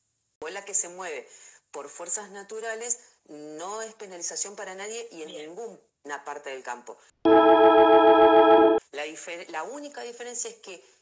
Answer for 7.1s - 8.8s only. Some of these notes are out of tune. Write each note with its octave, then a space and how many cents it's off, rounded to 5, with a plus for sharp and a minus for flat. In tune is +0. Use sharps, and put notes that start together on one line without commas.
E4 +0 A4 -5 G#5 -20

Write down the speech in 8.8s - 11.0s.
La, la única diferencia es que